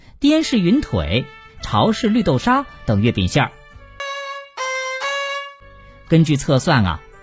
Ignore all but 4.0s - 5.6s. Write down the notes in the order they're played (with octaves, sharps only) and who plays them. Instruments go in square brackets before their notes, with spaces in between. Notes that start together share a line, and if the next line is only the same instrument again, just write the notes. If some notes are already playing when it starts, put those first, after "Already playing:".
Already playing: [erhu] C#5
C5
C#5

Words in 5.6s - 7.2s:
根据测算啊，